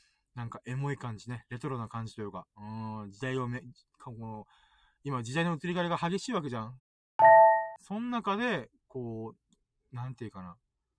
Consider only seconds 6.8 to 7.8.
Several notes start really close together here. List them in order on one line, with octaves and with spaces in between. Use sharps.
A5 E5 A#6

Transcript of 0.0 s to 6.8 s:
なんかエモい感じね。レトロな感じというか、うん、時代をめ、この、今時代の移り変わりが激しいわけじゃん。